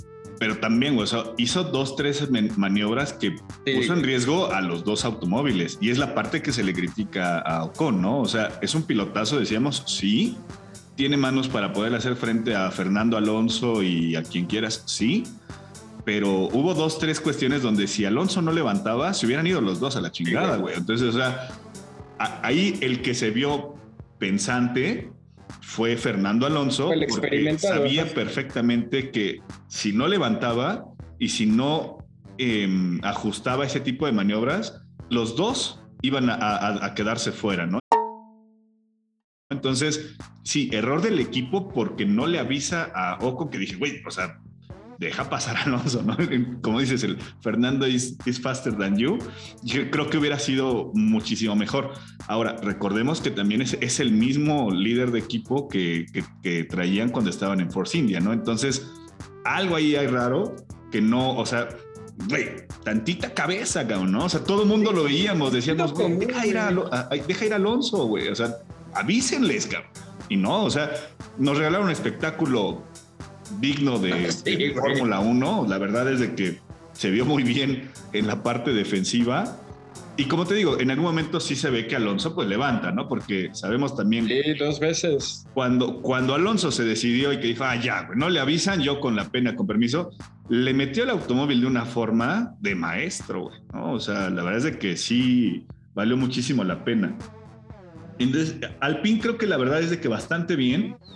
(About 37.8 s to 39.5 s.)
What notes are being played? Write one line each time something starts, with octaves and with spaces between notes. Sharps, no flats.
A3 A#5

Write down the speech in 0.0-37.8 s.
pero también, o sea, hizo dos, tres maniobras que puso en riesgo a los dos automóviles y es la parte que se le critica a Ocon, ¿no? O sea, es un pilotazo, decíamos, sí, tiene manos para poder hacer frente a Fernando Alonso y a quien quieras, sí, pero hubo dos, tres cuestiones donde si Alonso no levantaba, se hubieran ido los dos a la chingada, güey. Entonces, o sea, ahí el que se vio pensante fue Fernando Alonso, porque sabía perfectamente que si no levantaba y si no em, ajustaba ese tipo de maniobras, los dos iban a, a, quedarse fuera, ¿no?